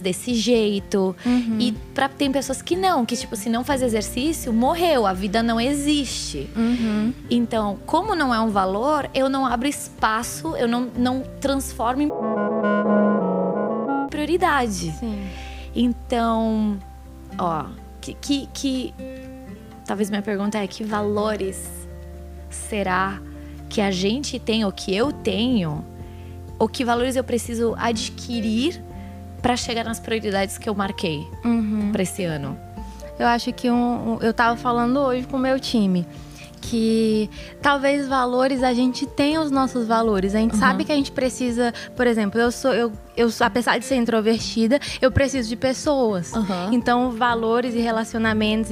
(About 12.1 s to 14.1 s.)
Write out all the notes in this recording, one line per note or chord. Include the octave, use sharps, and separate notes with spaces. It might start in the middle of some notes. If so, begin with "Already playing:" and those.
Already playing: C#2 C#3 E3
A3
G#3
A3
G#3
D#2 C#3 E3 G#3
F#3
G#3
A3
C#4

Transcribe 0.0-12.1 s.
desse jeito. Uhum. E pra, tem pessoas que não, que tipo, se não faz exercício, morreu, a vida não existe. Uhum. Então, como não é um valor, eu não abro espaço, eu não, não transformo em